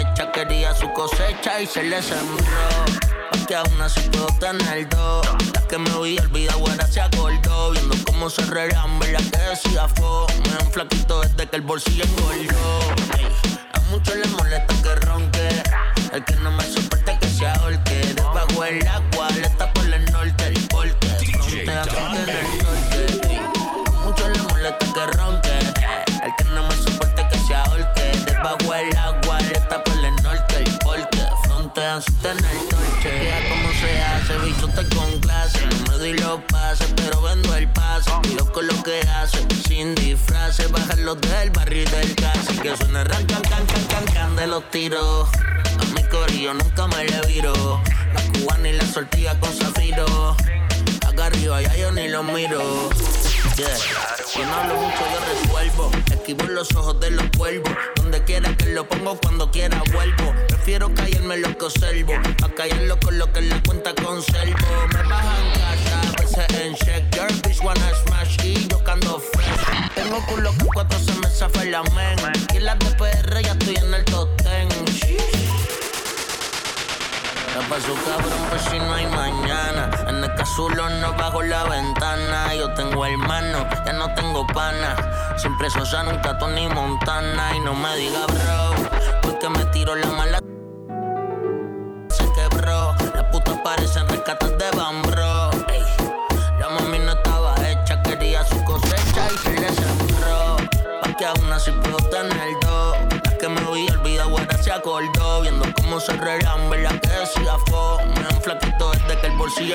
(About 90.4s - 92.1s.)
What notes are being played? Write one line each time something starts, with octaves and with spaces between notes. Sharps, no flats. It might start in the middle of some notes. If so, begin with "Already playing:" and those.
Already playing: A2 E3 G3
A2 E3 G3 F#4
F#4
G4
A4
G#2 D#3 G3 G4